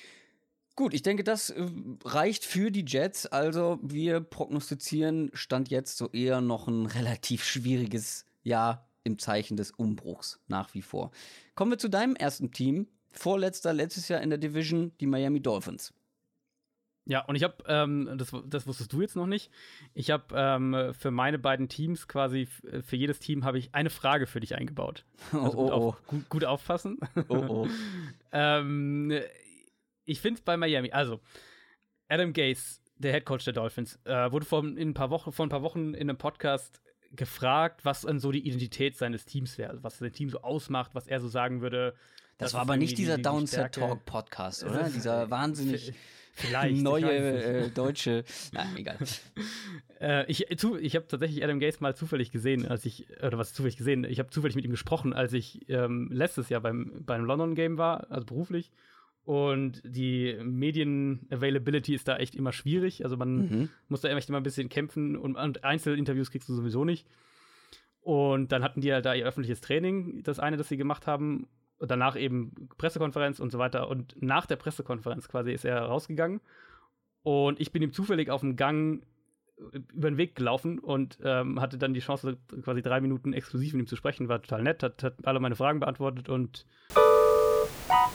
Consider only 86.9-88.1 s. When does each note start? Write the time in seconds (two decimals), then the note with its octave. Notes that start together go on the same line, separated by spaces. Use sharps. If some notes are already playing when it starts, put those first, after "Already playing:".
86.96 A4 B4 D5 D6 D#6
87.90 F#5 A#5 B5 D#6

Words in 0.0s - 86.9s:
Gut, ich denke, das äh, reicht für die Jets. Also wir prognostizieren Stand jetzt so eher noch ein relativ schwieriges Jahr im Zeichen des Umbruchs nach wie vor. Kommen wir zu deinem ersten Team. Vorletzter letztes Jahr in der Division, die Miami Dolphins. Ja, und ich habe, ähm, das, das wusstest du jetzt noch nicht, ich habe ähm, für meine beiden Teams quasi, für jedes Team habe ich eine Frage für dich eingebaut. Also oh, gut, oh, oh. Auf, gut, gut, aufpassen. Oh, oh. ähm, ich finde bei Miami, also Adam Gase, der Head Coach der Dolphins, äh, wurde vor, in ein paar Wochen, vor ein paar Wochen in einem Podcast gefragt, was dann so die Identität seines Teams wäre, also was sein Team so ausmacht, was er so sagen würde. Das, das war aber nicht dieser Downset Talk Podcast, oder? Dieser wahnsinnig Vielleicht. Neue äh, deutsche. Na, egal. äh, ich zu, ich habe tatsächlich Adam Gaze mal zufällig gesehen, als ich, oder was zufällig gesehen, ich habe zufällig mit ihm gesprochen, als ich ähm, letztes Jahr beim, beim London Game war, also beruflich. Und die Medien-Availability ist da echt immer schwierig. Also man mhm. muss da echt immer ein bisschen kämpfen und, und Einzelinterviews kriegst du sowieso nicht. Und dann hatten die halt da ihr öffentliches Training, das eine, das sie gemacht haben danach eben Pressekonferenz und so weiter. Und nach der Pressekonferenz quasi ist er rausgegangen. Und ich bin ihm zufällig auf dem Gang über den Weg gelaufen und ähm, hatte dann die Chance, quasi drei Minuten exklusiv mit ihm zu sprechen. War total nett, hat, hat alle meine Fragen beantwortet und